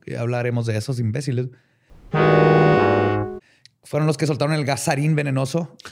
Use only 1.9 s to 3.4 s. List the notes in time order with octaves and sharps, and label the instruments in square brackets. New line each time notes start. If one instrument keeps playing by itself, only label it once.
[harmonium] G2 A#2 [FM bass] D#3 [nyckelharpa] G#3 F#4
[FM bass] G#2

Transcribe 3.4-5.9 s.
fueron los que soltaron el gasarín venenoso